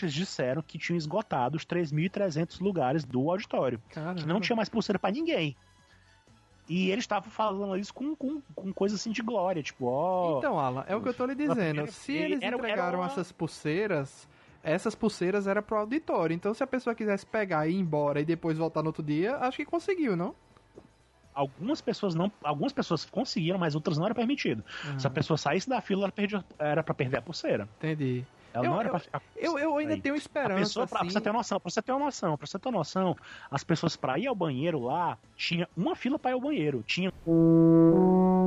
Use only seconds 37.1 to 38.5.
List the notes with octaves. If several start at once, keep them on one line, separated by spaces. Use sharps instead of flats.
E3
F#3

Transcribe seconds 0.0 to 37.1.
eles disseram que tinham esgotado os 3.300 lugares do auditório. Caramba. Que não tinha mais pulseira pra ninguém. E eles estavam falando isso com, com, com coisa assim de glória, tipo, ó. Então, Alan, é o que eu tô lhe dizendo. Se eles era- era entregaram uma- essas pulseiras, essas pulseiras eram pro auditório. Então, se a pessoa quisesse pegar e ir embora e depois voltar no outro dia, acho que conseguiu, não? algumas pessoas não. Algumas pessoas conseguiram, mas outras não era permitido. Se a pessoa saísse da fila, ela perdia, era pra perder a pulseira. Entendi. Ela Eu- não era eu- pra ficar. Eu, eu ainda Aí. tenho A esperança, pessoa, pra, pra assim... você ter uma noção, pra você ter uma noção, pra você ter uma noção, as pessoas pra ir ao banheiro lá, tinha uma fila pra ir ao banheiro, tinha